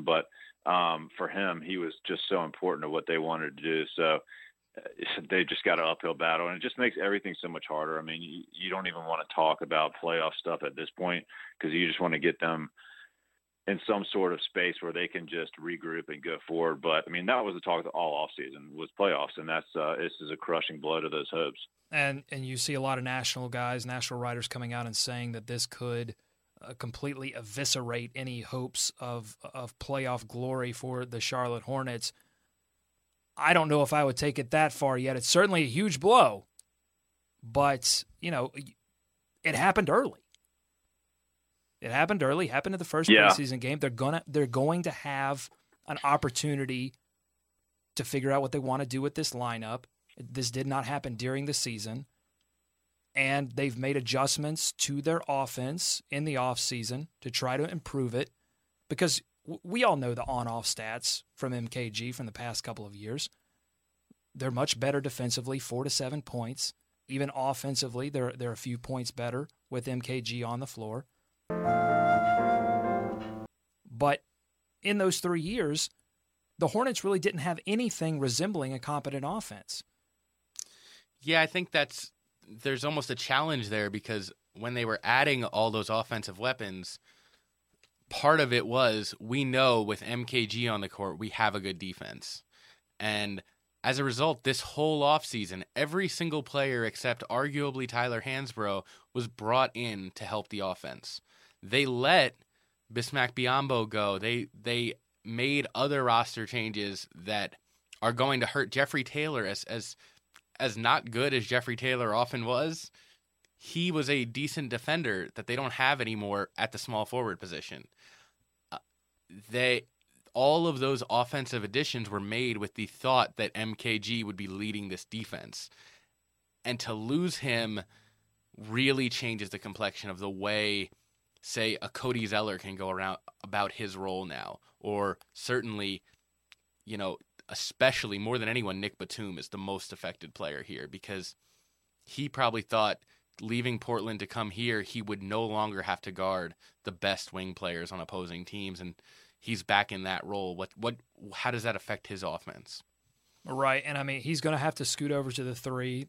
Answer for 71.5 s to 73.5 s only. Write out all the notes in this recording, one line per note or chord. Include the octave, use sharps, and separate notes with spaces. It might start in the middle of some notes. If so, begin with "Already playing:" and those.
Already playing: F3 A3 D#4
A#2 F5
F3 A3 D#4
A2
G3 A#3 F4 C5
A2
G3 A#3 F4 C5
A2